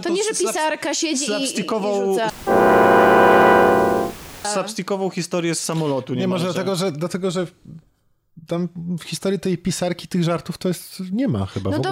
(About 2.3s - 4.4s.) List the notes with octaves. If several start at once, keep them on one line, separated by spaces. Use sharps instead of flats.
B1 F#2 A2 F4 G4 B4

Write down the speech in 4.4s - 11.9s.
slapstickową historię z samolotu. Nie, może niemalże. dlatego, że, dlatego, że tam w historii tej pisarki tych żartów to jest nie ma chyba No w ogóle.